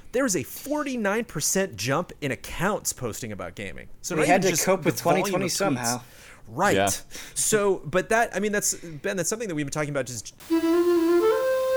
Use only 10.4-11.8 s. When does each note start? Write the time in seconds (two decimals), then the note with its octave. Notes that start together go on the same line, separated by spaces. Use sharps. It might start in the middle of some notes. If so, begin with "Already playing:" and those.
10.50 E4
10.61 E4
10.73 F4
10.85 F4
10.96 E4
11.08 F4
11.21 A4
11.32 C5